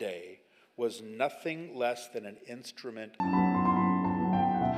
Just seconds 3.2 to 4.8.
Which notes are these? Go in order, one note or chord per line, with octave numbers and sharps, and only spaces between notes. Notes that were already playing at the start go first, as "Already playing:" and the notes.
Already playing: F#2 A5
F#3 B3 B5
C6
C6
F#2 B5
A5
F#3 B3
G5
F#5
B2 E5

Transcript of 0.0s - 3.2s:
day was nothing less than an instrument